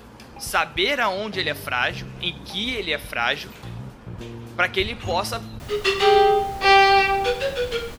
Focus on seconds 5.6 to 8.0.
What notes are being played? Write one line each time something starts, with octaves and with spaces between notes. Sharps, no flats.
G#4
G4
G4 G#4
G4
B4
C#5
B4
A#4